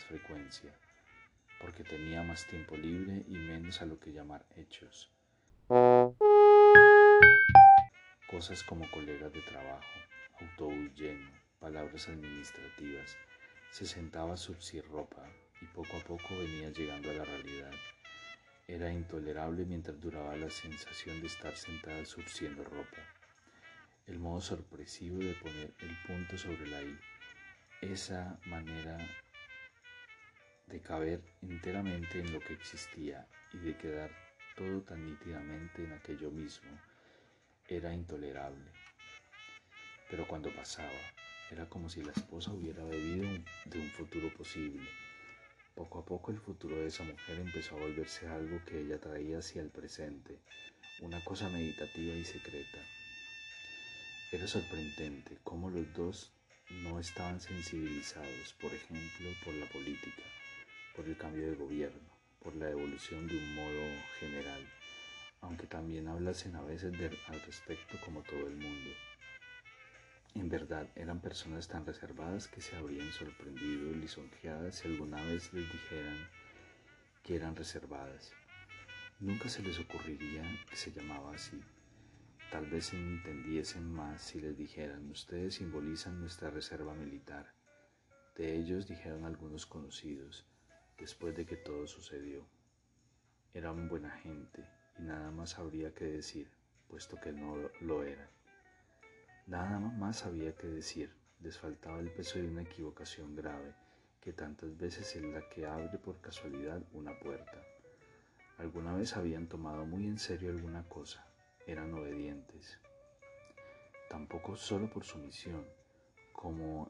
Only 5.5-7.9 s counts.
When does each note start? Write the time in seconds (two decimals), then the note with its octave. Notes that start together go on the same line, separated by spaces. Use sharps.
5.71 B2
6.23 G#4
6.75 G#6
7.22 G6 C#7
7.55 G5